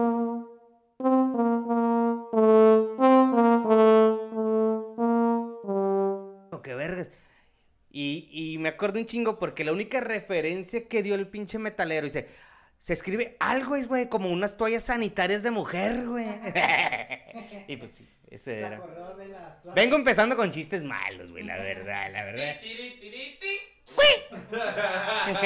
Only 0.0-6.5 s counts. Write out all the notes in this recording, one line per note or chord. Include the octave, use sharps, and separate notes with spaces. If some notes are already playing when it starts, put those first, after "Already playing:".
Already playing: A#3
C4
A#3
A#3
A3
C4
A#3
A3
A3
A#3
G3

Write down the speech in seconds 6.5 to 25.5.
o qué vergas? Y, y me acuerdo un chingo porque la única referencia que dio el pinche metalero dice, se escribe always, güey, como unas toallas sanitarias de mujer, güey. y pues sí, ese Se era. Vengo empezando con chistes malos, güey, la verdad, la verdad. Tiri, tiri, ti.